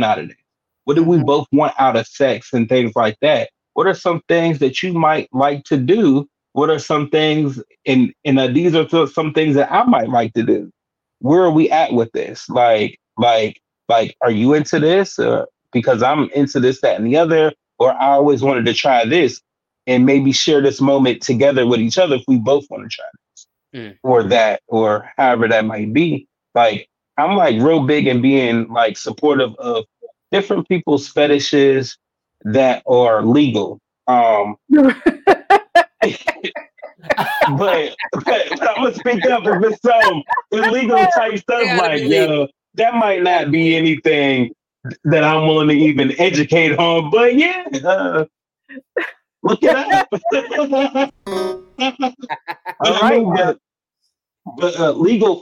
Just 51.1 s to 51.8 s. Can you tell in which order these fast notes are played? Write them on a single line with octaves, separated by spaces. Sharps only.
G3 F#3 D#4